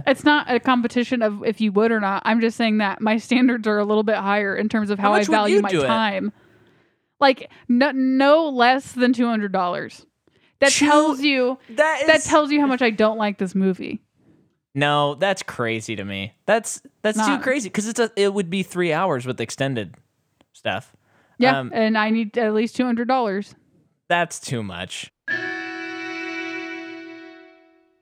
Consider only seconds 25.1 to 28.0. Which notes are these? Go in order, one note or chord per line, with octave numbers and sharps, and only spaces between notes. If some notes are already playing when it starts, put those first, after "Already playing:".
E4 F#4 G#6 A6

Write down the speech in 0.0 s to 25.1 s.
It's not a competition of if you would or not. I'm just saying that my standards are a little bit higher in terms of how, I value my time. it? Time. Like no, no less than two hundred dollars. That Two- tells you That is that tells you how much I don't like this movie. No, that's crazy to me. That's that's too crazy cuz it's a it would be 3 hours with extended stuff. Yeah, Um, and I need at least two hundred dollars. That's too much.